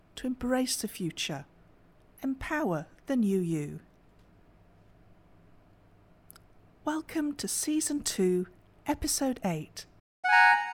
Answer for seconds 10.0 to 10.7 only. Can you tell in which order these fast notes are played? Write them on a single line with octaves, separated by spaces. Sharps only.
F#5 G#5 A#5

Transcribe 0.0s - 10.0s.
to embrace the future, empower the new you. Welcome to Season 2, Episode 8